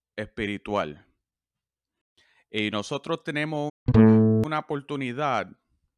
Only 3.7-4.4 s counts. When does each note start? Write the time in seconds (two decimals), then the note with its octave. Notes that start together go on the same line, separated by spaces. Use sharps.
3.88 B2
3.94 A2 A3